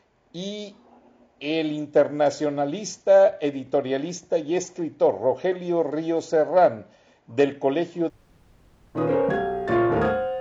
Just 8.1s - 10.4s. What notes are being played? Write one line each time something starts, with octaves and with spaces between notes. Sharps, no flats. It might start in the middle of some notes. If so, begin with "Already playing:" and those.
A#2 D#3 C#4 B4 D#6
B3 C#4 A#4 C5
B1 G4 F5 G#6
F#1 A#2 F4 C#5 C#6 A6
G1 D#2 A2 A#4 F5
C5 F#5 D#6 F6 G#6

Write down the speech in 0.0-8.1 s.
y el internacionalista, editorialista y escritor Rogelio Río Serrán del Colegio